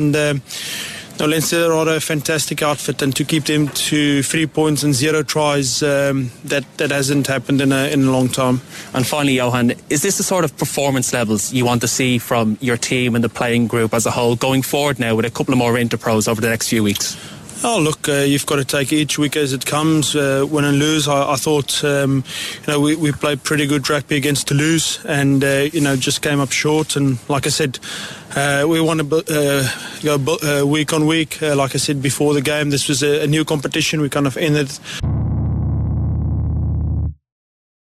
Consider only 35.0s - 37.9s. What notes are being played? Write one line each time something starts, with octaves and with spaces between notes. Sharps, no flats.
D#2 A2 C#3